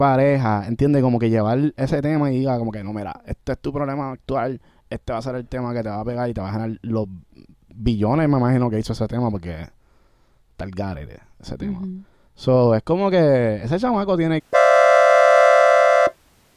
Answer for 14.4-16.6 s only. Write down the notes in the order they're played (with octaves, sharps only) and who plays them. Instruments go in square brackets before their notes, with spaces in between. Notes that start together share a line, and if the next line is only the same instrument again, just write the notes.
[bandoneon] C5 D5 E5 F5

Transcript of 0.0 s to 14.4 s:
pareja, ¿entiendes? Como que llevar ese tema y diga como que no, mira, este es tu problema actual, este va a ser el tema que te va a pegar y te va a generar los billones, me imagino que hizo ese tema porque está el garete ese tema. Ujú. So, es como que ese chamaco tiene